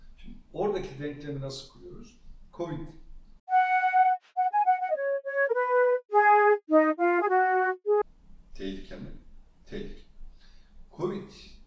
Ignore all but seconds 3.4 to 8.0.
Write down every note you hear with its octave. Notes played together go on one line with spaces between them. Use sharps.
F#5
F#5
G#5
F#5
F#5
D#5
C#5
C#5
A#4
B4
G#4
D#4
F4
G#4
F#4
G#4